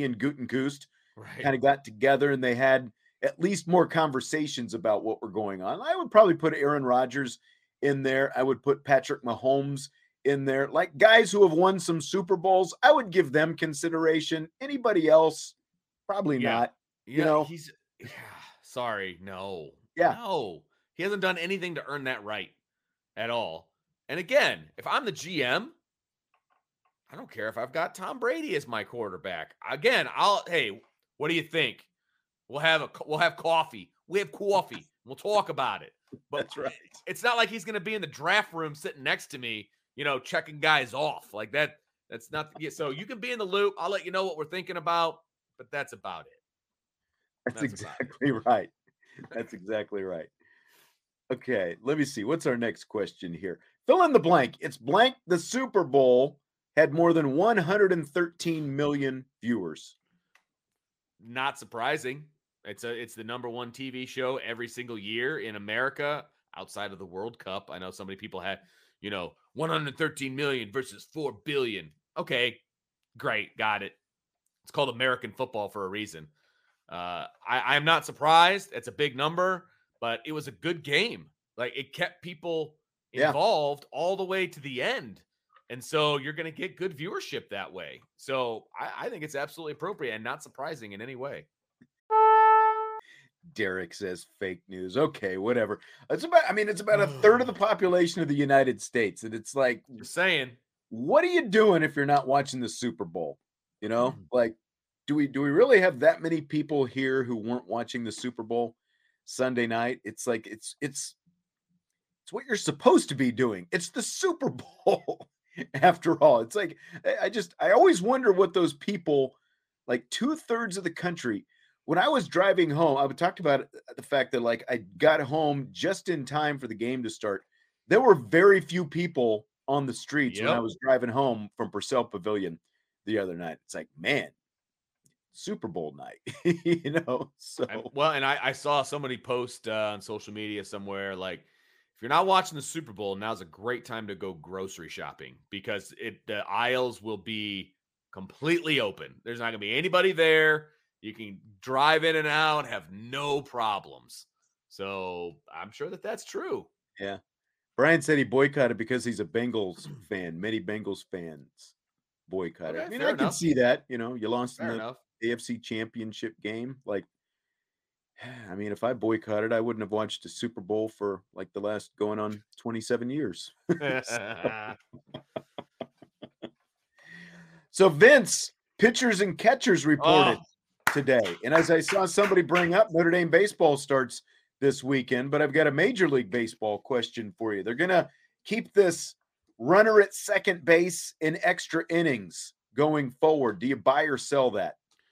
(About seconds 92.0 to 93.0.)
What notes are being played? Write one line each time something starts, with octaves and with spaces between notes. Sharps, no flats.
A4